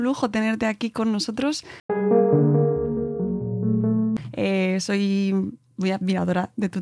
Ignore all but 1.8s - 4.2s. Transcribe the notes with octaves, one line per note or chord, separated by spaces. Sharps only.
G3 G#4
A#3
D3
A#3
D2
A#3
F#3
A#2
A3
A3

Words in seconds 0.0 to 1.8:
lujo tenerte aquí con nosotros.